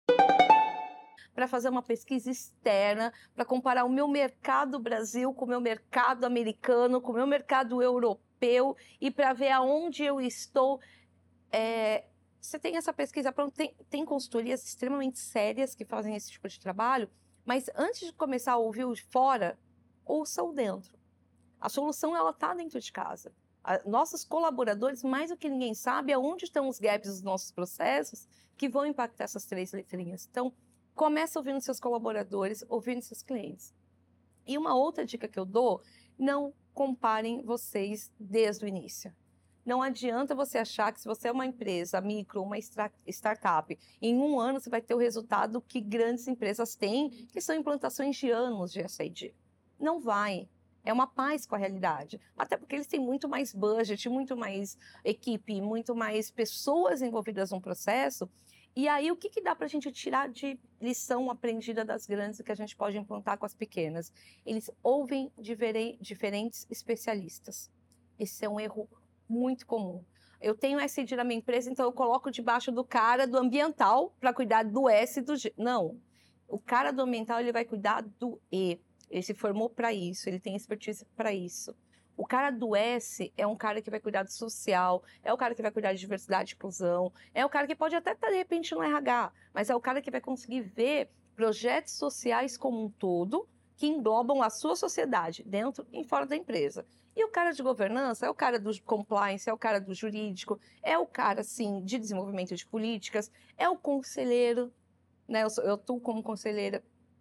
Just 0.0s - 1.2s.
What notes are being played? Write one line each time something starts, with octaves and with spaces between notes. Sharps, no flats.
B4
G5
G5
F#5
A5